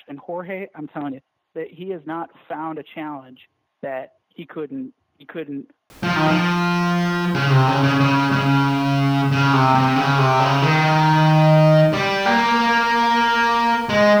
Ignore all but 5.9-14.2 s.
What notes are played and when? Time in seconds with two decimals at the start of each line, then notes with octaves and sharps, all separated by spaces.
6.03 F3
6.16 D#3
6.28 F3
7.35 C#3
7.50 C3
7.67 C#3
7.83 C#3
8.00 C#3
8.32 C#3
9.31 C#3
9.53 C3
9.75 C3
9.96 C#3
10.18 C3
10.40 C#3
10.62 D#3
11.93 G3
12.26 A#3
13.89 G#3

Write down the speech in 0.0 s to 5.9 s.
And Jorge, I'm telling you that he has not found a challenge that he couldn't, he couldn't